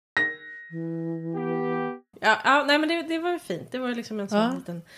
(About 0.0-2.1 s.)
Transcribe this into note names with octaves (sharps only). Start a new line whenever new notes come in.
A#6
E3
B3 G4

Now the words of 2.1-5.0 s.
Ja, ja nej men det, det var ju fint. Det var liksom en sån Ja. liten